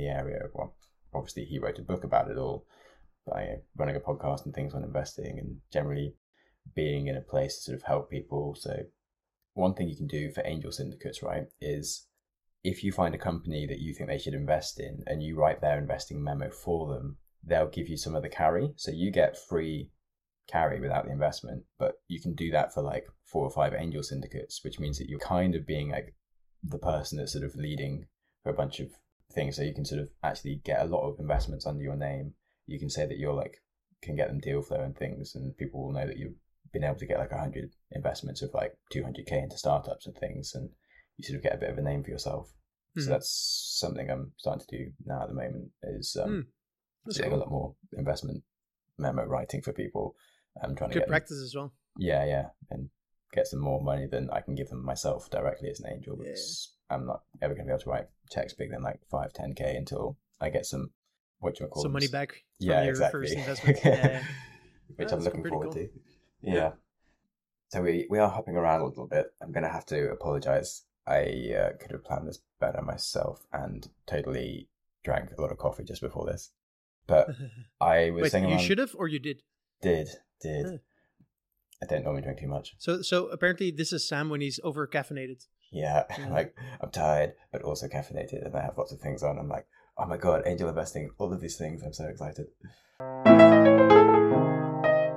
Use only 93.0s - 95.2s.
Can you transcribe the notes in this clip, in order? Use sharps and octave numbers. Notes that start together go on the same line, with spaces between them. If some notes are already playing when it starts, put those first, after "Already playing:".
Already playing: C3
A2 E3 E5
E5
D#5
C#5
C5
G#4
A4
A4
G#4
C3 D#3
D#5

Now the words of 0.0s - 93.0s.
the area of well, obviously he wrote a book about it all, by running a podcast and things on investing, and generally being in a place to sort of help people. So one thing you can do for angel syndicates, right, is if you find a company that you think they should invest in and you write their investing memo for them, they'll give you some of the carry. So you get free carry without the investment, but you can do that for like four or five angel syndicates, which means that you're kind of being like the person that's sort of leading for a bunch of things. So you can sort of actually get a lot of investments under your name. You can say that you're like, can get them deal flow and things, and people will know that you've been able to get like 100 investments of like 200k into startups and things, and you sort of get a bit of a name for yourself. Mhm. So that's something I'm starting to do now at the moment is um, Mm, doing cool. a lot more investment memo writing for people. I'm trying to Good get them- practice as well. yeah, yeah, and get some more money than I can give them myself directly as an angel. Because I'm not ever going to be able to write checks bigger than like five, ten k until I get some what do you call So them? money back from Yeah, your exactly. first investment. Yeah. Which That's I'm looking forward cool. to. Yeah. So we, we are hopping around a little bit. I'm going to have to apologize. I uh, could have planned this better myself and totally drank a lot of coffee just before this. But I was Wait, saying you around- should have or you did? Did, did. Huh. I don't normally drink too much. So so apparently this is Sam when he's over caffeinated. Yeah, Yeah. like I'm tired, but also caffeinated, and I have lots of things on. I'm like, oh my god, angel investing, all of these things. I'm so excited.